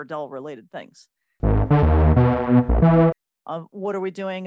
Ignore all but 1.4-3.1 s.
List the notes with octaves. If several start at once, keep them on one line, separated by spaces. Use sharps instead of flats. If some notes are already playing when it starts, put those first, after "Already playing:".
G#1
D3
D#2
B2
A#1
E3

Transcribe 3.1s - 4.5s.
Uh, what are we doing